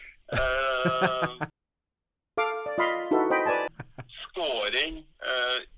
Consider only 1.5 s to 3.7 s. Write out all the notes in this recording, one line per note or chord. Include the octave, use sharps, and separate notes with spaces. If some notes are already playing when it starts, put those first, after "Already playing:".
A4 F5 D6
D5
F4 D#5 F5 B5 C6
D#4 E4 F#4 A4 B4 E5
C5 D#5 G5 B5
B4 D5 G#5 A5